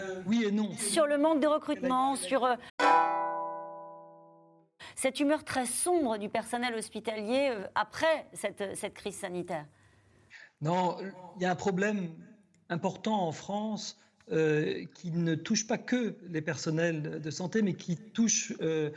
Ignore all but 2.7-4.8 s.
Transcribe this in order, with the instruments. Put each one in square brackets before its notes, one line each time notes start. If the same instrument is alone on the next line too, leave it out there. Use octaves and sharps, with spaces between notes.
[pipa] E3 G3 F#4 B4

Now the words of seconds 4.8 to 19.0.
cette humeur très sombre du personnel hospitalier euh, après cette, cette, crise sanitaire? Non, il y a un problème important en France qui ne touche pas que les personnels de santé, mais qui touche